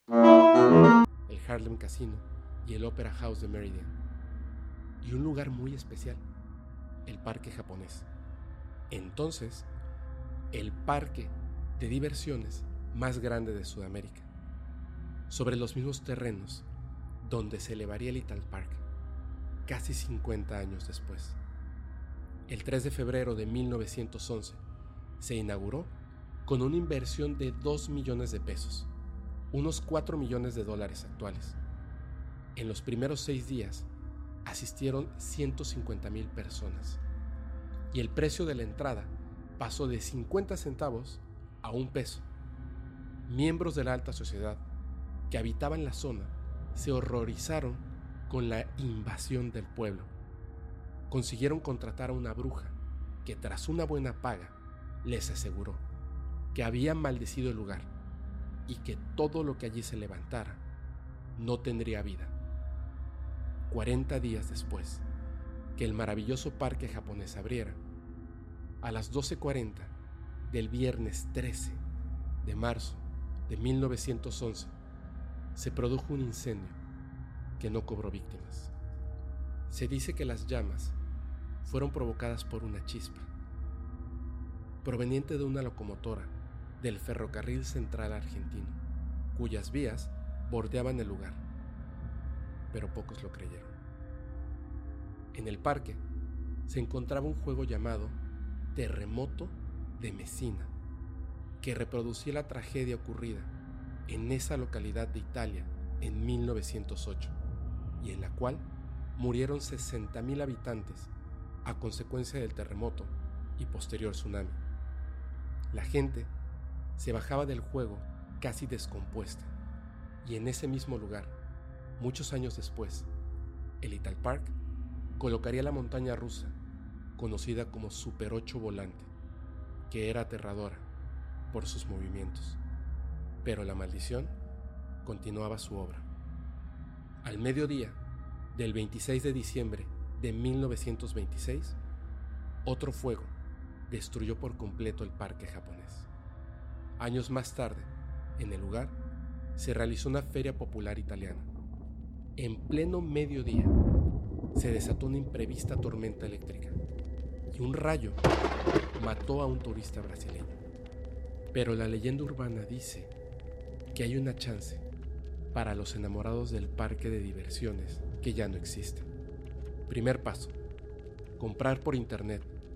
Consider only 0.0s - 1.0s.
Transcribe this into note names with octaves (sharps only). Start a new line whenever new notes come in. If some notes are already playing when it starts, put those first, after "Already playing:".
A#2
E4
E4
B2
E2
A#3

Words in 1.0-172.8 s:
el Harlem Casino y el Opera House de Meridian. Y un lugar muy especial, el Parque Japonés. Entonces, el parque de diversiones más grande de Sudamérica, sobre los mismos terrenos donde se elevaría el Little Park, casi 50 años después. El 3 de febrero de 1911 se inauguró con una inversión de 2 millones de pesos unos 4 millones de dólares actuales. En los primeros seis días asistieron 150 mil personas y el precio de la entrada pasó de 50 centavos a un peso. Miembros de la alta sociedad que habitaban la zona se horrorizaron con la invasión del pueblo. Consiguieron contratar a una bruja que tras una buena paga les aseguró que había maldecido el lugar y que todo lo que allí se levantara no tendría vida. 40 días después que el maravilloso parque japonés abriera, a las 12.40 del viernes 13 de marzo de 1911, se produjo un incendio que no cobró víctimas. Se dice que las llamas fueron provocadas por una chispa, proveniente de una locomotora del ferrocarril central argentino, cuyas vías bordeaban el lugar, pero pocos lo creyeron. En el parque se encontraba un juego llamado Terremoto de Messina, que reproducía la tragedia ocurrida en esa localidad de Italia en 1908 y en la cual murieron 60.000 habitantes a consecuencia del terremoto y posterior tsunami. La gente se bajaba del juego casi descompuesta y en ese mismo lugar, muchos años después, el Ital Park colocaría la montaña rusa, conocida como Super 8 Volante, que era aterradora por sus movimientos. Pero la maldición continuaba su obra. Al mediodía del 26 de diciembre de 1926, otro fuego destruyó por completo el parque japonés. Años más tarde, en el lugar, se realizó una feria popular italiana. En pleno mediodía, se desató una imprevista tormenta eléctrica y un rayo mató a un turista brasileño. Pero la leyenda urbana dice que hay una chance para los enamorados del parque de diversiones que ya no existe. Primer paso, comprar por internet